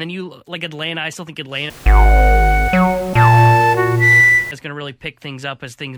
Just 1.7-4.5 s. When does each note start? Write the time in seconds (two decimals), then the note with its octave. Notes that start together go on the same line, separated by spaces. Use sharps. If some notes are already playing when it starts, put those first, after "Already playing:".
1.86 G#1 F#5
2.73 F#3
3.15 A#2 A5
3.76 F#4
4.00 B6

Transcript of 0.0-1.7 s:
then you like Atlanta. I still think Atlanta